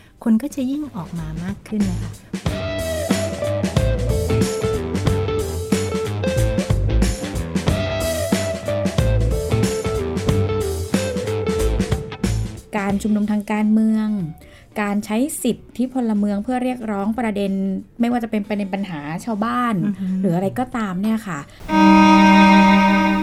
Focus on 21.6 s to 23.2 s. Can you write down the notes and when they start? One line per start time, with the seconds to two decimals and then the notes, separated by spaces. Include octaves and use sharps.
21.71 G3 D#4